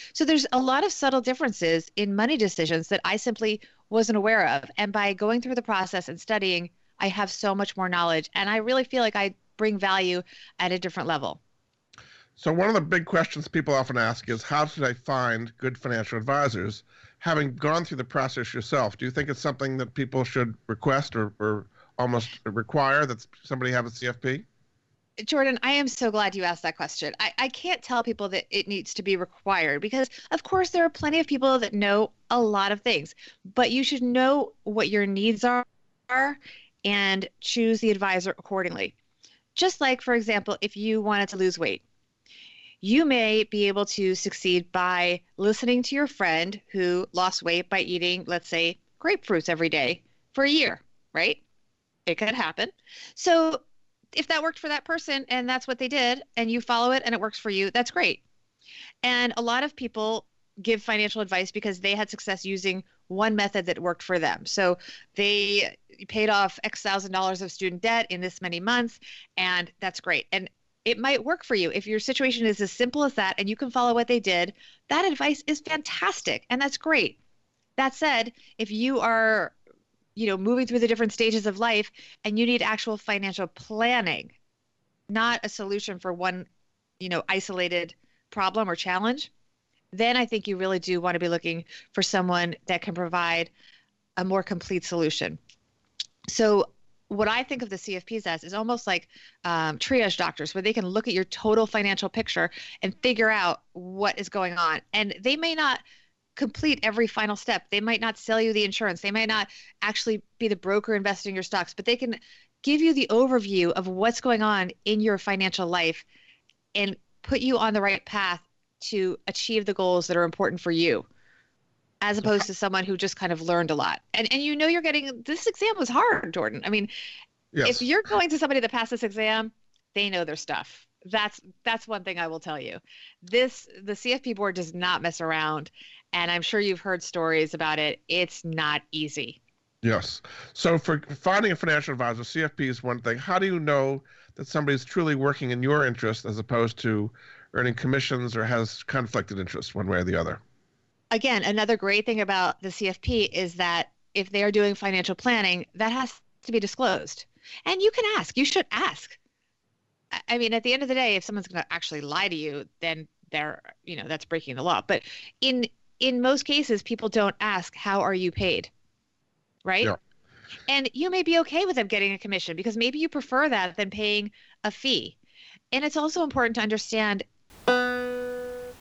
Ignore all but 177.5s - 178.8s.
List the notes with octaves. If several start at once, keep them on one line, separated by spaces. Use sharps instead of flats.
B3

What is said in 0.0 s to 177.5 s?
So there's a lot of subtle differences in money decisions that I simply wasn't aware of. And by going through the process and studying, I have so much more knowledge. And I really feel like I bring value at a different level. So, one of the big questions people often ask is how should I find good financial advisors? Having gone through the process yourself, do you think it's something that people should request or, or almost require that somebody have a CFP? Jordan, I am so glad you asked that question. I, I can't tell people that it needs to be required because, of course, there are plenty of people that know a lot of things, but you should know what your needs are and choose the advisor accordingly. Just like, for example, if you wanted to lose weight, you may be able to succeed by listening to your friend who lost weight by eating, let's say, grapefruits every day for a year, right? It could happen. So if that worked for that person and that's what they did and you follow it and it works for you, that's great. And a lot of people give financial advice because they had success using one method that worked for them. So they paid off X thousand dollars of student debt in this many months, and that's great. And it might work for you. If your situation is as simple as that and you can follow what they did, that advice is fantastic and that's great. That said, if you are you know moving through the different stages of life and you need actual financial planning not a solution for one you know isolated problem or challenge then i think you really do want to be looking for someone that can provide a more complete solution so what I think of the CFPs as is almost like um, triage doctors, where they can look at your total financial picture and figure out what is going on. And they may not complete every final step. They might not sell you the insurance. They might not actually be the broker investing your stocks, but they can give you the overview of what's going on in your financial life and put you on the right path to achieve the goals that are important for you as opposed to someone who just kind of learned a lot. And and you know you're getting this exam was hard, Jordan. I mean, yes. if you're going to somebody that passed this exam, they know their stuff. That's that's one thing I will tell you. This the CFP board does not mess around and I'm sure you've heard stories about it. It's not easy. Yes. So for finding a financial advisor, CFP is one thing. How do you know that somebody is truly working in your interest as opposed to earning commissions or has conflicted interests one way or the other? Again, another great thing about the CFP is that if they are doing financial planning, that has to be disclosed. And you can ask. You should ask. I mean, at the end of the day, if someone's going to actually lie to you, then they're, you know, that's breaking the law. But in in most cases, people don't ask, How are you paid? Right? Yeah. And you may be okay with them getting a commission because maybe you prefer that than paying a fee. And it's also important to understand